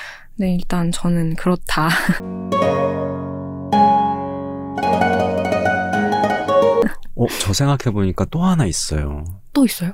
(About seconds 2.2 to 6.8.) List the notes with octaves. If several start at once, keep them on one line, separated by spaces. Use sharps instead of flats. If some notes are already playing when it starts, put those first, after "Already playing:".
Already playing: F#2 F#3 A#3
C#5
F#2 C#3 A#3 D#5
F#2 C#3 G#3 G#5
F#5
F#2 D#3 F#3 A#3 G#5
D#5
F#5
F#5
D#5
D#5
F#5
D#5
F#5
D#2 D#3 G#3 F#5
G#5
D#5
F#5
C#5
A#4